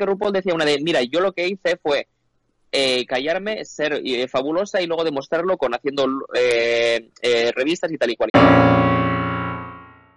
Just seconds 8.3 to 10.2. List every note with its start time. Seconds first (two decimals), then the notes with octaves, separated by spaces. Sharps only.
8.34 A#1 F2 C#4 D5